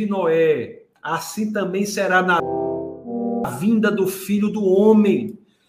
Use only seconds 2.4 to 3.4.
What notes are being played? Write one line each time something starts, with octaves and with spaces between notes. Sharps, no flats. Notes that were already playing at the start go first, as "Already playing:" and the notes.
Already playing: F2 C3 E3 G4
B2 G3 A#3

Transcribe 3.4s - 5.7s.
vinda do Filho do Homem.